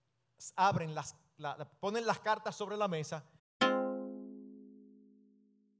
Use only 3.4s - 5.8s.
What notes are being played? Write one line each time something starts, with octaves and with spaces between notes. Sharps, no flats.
G#3 C4 F4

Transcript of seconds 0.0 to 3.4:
abren las ponen las cartas sobre la mesa